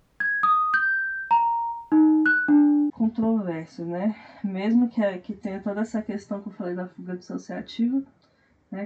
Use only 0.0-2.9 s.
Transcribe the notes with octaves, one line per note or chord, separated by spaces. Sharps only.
G#6
D#6
G6
A#5
D#4
F#6
D4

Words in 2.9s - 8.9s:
controverso, né? Mesmo que, que tenha toda essa questão que eu falei da fuga dissociativa, né,